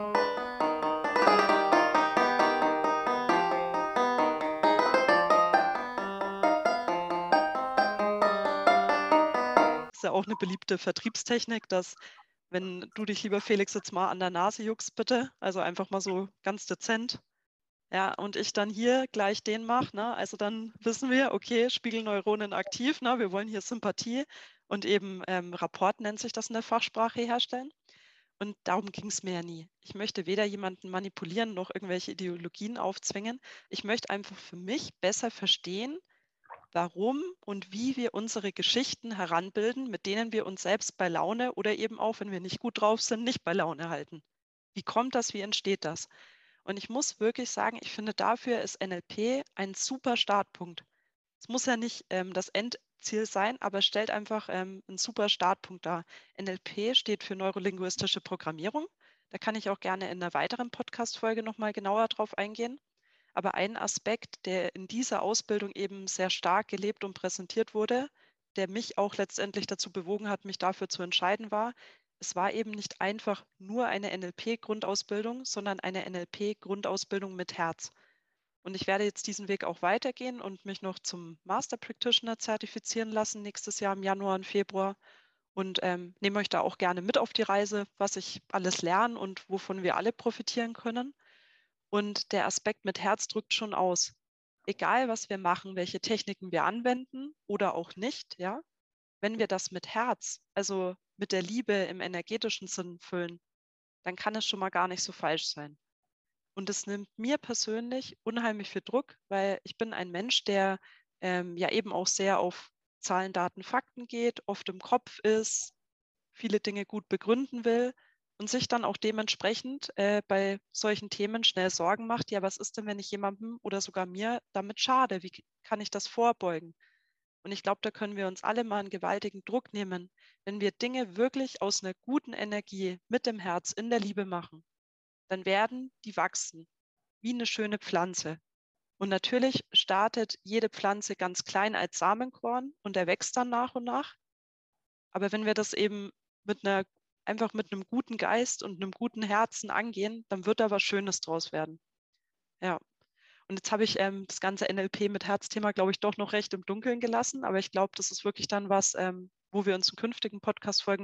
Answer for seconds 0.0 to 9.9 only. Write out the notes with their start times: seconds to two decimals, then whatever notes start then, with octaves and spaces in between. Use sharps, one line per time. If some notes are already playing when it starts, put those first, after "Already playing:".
Already playing: G#3
0.15 D4 B4
0.37 B3
0.60 D#3
0.83 D#3
1.04 D4
1.16 B4
1.22 G4
1.27 G3 G#4
1.39 G4
1.49 D#3 G4
1.72 D#3 F4
1.95 D#4 G4
2.17 B3 G4
2.39 D#3 G4
2.62 D#3
2.84 D#4
3.07 B3
3.29 F3 G4
3.51 F3
3.74 D#4
3.96 B3
4.18 D#3
4.41 D#3
4.63 D#4 G#4
4.79 B4
4.86 C4
4.94 C5
5.08 F3 D5
5.30 F3 D#5
5.53 D4 G5
5.75 B3
5.98 G3
6.21 G3
6.43 D#4 F5
6.65 B3 F5
6.88 F3
7.10 F3
7.32 D#4 G5
7.55 C4
7.77 G#3 G5
7.99 G#3
8.22 G3 D#5
8.45 D4
8.67 G3 F5
8.89 D4
9.12 D#4
9.34 B3
9.57 D#3 F5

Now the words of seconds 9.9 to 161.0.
Das ist ja auch eine beliebte Vertriebstechnik, dass wenn du dich, lieber Felix, jetzt mal an der Nase juckst, bitte, also einfach mal so ganz dezent, ja, und ich dann hier gleich den mache, ne? also dann wissen wir, okay, Spiegelneuronen aktiv, ne? wir wollen hier Sympathie und eben ähm, Rapport nennt sich das in der Fachsprache herstellen. Und darum ging es mir ja nie. Ich möchte weder jemanden manipulieren noch irgendwelche Ideologien aufzwingen. Ich möchte einfach für mich besser verstehen, warum und wie wir unsere Geschichten heranbilden, mit denen wir uns selbst bei Laune oder eben auch, wenn wir nicht gut drauf sind, nicht bei Laune halten. Wie kommt das? Wie entsteht das? Und ich muss wirklich sagen, ich finde, dafür ist NLP ein super Startpunkt. Es muss ja nicht ähm, das End Ziel sein, aber stellt einfach ähm, einen super Startpunkt dar. NLP steht für neurolinguistische Programmierung. Da kann ich auch gerne in einer weiteren Podcast-Folge nochmal genauer drauf eingehen. Aber ein Aspekt, der in dieser Ausbildung eben sehr stark gelebt und präsentiert wurde, der mich auch letztendlich dazu bewogen hat, mich dafür zu entscheiden, war, es war eben nicht einfach nur eine NLP-Grundausbildung, sondern eine NLP-Grundausbildung mit Herz. Und ich werde jetzt diesen Weg auch weitergehen und mich noch zum Master Practitioner zertifizieren lassen nächstes Jahr im Januar und Februar. Und ähm, nehme euch da auch gerne mit auf die Reise, was ich alles lerne und wovon wir alle profitieren können. Und der Aspekt mit Herz drückt schon aus. Egal, was wir machen, welche Techniken wir anwenden oder auch nicht, ja, wenn wir das mit Herz, also mit der Liebe im energetischen Sinn füllen, dann kann es schon mal gar nicht so falsch sein. Und es nimmt mir persönlich unheimlich viel Druck, weil ich bin ein Mensch, der ähm, ja eben auch sehr auf Zahlen, Daten, Fakten geht, oft im Kopf ist, viele Dinge gut begründen will und sich dann auch dementsprechend äh, bei solchen Themen schnell Sorgen macht, ja, was ist denn, wenn ich jemandem oder sogar mir damit schade? Wie kann ich das vorbeugen? Und ich glaube, da können wir uns alle mal einen gewaltigen Druck nehmen, wenn wir Dinge wirklich aus einer guten Energie mit dem Herz in der Liebe machen dann werden die wachsen wie eine schöne Pflanze. Und natürlich startet jede Pflanze ganz klein als Samenkorn und er wächst dann nach und nach. Aber wenn wir das eben mit einer, einfach mit einem guten Geist und einem guten Herzen angehen, dann wird da was Schönes draus werden. Ja. Und jetzt habe ich ähm, das ganze NLP mit Herzthema, glaube ich, doch noch recht im Dunkeln gelassen. Aber ich glaube, das ist wirklich dann was, ähm, wo wir uns in künftigen Podcast-Folgen